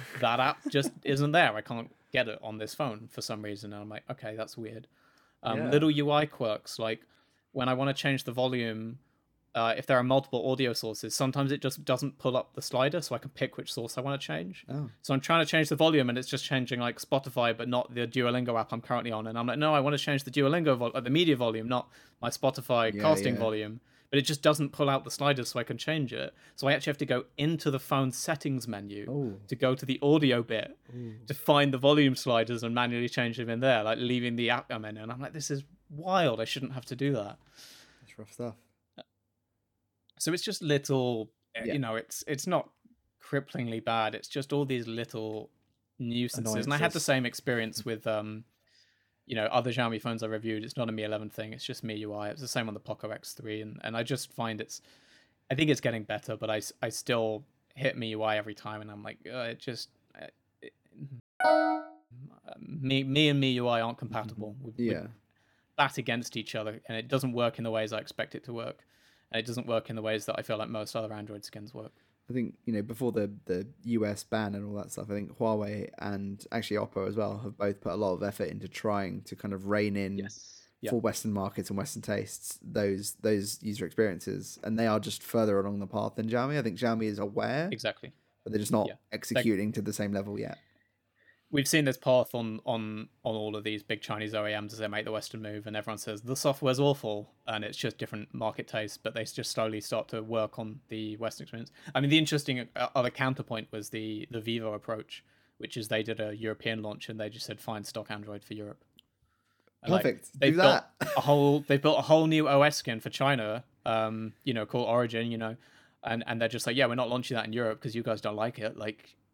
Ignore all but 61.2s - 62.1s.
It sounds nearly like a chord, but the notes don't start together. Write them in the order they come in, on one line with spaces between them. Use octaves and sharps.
F#5 D#4 E5